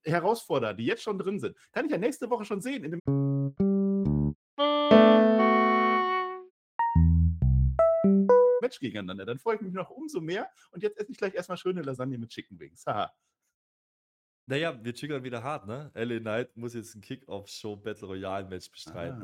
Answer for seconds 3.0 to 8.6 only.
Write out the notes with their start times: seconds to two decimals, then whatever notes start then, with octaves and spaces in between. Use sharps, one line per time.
3.07 C#3
3.60 G3
4.05 D2
4.59 D4
4.91 A3 B3
5.39 F#4
6.79 A#5
6.96 E2
7.42 C2
7.79 E5
8.04 G3
8.29 B4